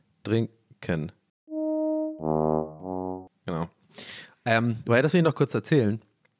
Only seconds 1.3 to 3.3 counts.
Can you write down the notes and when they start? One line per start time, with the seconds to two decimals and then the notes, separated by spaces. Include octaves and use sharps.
1.50 D#4
2.21 D#2
2.83 F#2